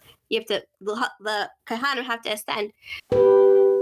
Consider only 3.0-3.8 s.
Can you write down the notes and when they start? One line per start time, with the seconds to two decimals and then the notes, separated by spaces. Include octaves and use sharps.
3.12 G4 B4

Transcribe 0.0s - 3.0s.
you have to, the, the kahanim have to ascend